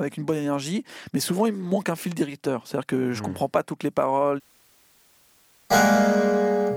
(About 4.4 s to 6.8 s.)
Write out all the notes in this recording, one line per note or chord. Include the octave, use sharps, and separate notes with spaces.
G3 G#3 A#3 A#4 F#5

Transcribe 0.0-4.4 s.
avec une bonne énergie, mais souvent il me manque un fil directeur. C'est-à-dire que je hmm. comprends pas toutes les paroles.